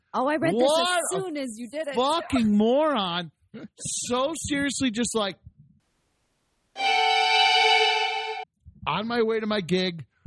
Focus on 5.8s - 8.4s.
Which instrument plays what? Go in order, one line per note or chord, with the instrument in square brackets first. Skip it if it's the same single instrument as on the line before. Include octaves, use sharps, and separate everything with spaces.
[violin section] A4 F#5 G5